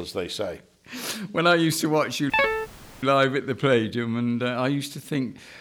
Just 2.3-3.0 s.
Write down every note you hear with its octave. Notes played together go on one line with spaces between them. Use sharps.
A5
C#5
A4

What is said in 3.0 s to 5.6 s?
live at the Palladium, and uh, I used to think,